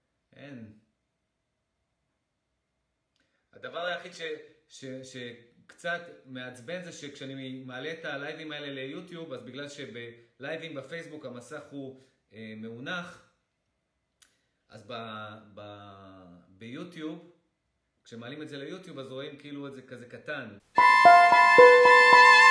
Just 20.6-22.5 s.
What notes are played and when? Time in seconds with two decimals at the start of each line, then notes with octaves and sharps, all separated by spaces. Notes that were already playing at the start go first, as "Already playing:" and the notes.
20.78 A5 B5 C6
21.05 F5
21.32 A5 B5 C6
21.58 B4
21.85 A5 B5 C6
22.13 B5